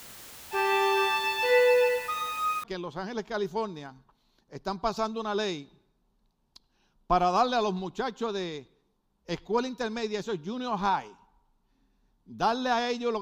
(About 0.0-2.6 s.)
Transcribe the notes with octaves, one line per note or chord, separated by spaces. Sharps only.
G4 A5
B4
D#6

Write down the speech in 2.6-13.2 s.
que en Los Ángeles, California, están pasando una ley para darle a los muchachos de escuela intermedia, eso es junior high, darle a ellos lo